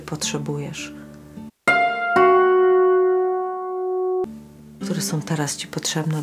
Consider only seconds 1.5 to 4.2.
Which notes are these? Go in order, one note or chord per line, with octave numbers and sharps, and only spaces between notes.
F5
F#4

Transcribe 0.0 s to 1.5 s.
potrzebujesz,